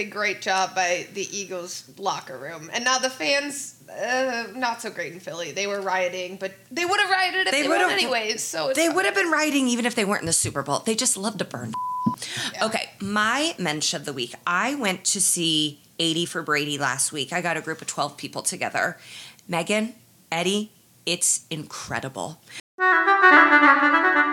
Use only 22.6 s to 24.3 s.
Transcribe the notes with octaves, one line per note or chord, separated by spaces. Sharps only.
F#4
E4
G4
F#4
D4
E4
D4
D4
C#4
D4
E4
F#4
D4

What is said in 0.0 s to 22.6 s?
a great job by the Eagles locker room. And now the fans, uh, not so great in Philly. They were rioting, but they would have rioted if They they, won anyways. So it's They would have been rioting even if they weren't in the Super Bowl. They just love to burn. Yeah. Okay, my mensch of the week. I went to see 80 for Brady last week. I got a group of 12 people together. Megan, Eddie, it's incredible.